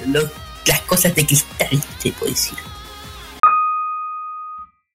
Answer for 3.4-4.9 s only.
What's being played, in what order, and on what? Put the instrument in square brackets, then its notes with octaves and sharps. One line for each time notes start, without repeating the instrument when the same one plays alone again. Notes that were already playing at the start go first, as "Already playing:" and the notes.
[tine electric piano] D#6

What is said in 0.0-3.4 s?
lo- las cosas de cristal, se puede decir.